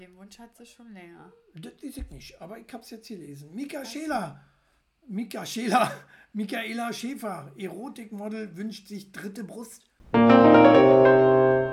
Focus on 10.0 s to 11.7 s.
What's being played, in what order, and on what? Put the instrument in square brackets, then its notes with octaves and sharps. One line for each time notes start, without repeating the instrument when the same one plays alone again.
[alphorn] A#2 [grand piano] A#3
[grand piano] C4
D#4
A#4
C#5
[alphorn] C3 [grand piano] C#5
[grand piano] C5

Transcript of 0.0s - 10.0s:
Den Wunsch hat sie schon länger. Das weiß ich nicht, aber ich habe es jetzt gelesen. Mika Scheler. Mika Scheler. Michaela Schäfer, Erotikmodel, wünscht sich dritte Brust.